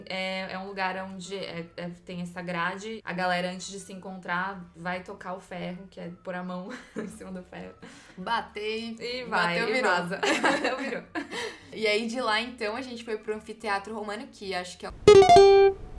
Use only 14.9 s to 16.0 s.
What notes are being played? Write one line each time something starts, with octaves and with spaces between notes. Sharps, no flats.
G#4
G4
F#5
F5
G4